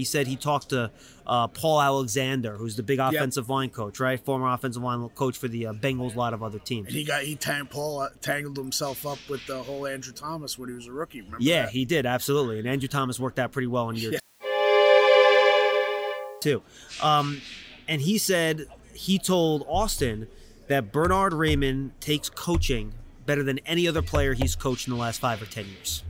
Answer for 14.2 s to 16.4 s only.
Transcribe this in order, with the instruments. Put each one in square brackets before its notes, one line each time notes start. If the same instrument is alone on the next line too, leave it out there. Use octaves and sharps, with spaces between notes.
[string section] G#4 C5 D5